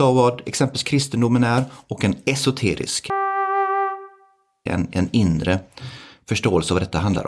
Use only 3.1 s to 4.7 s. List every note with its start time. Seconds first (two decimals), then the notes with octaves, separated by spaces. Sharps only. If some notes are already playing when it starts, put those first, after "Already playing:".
Already playing: G4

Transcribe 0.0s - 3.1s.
av vad exempelvis kristendomen är och en esoterisk,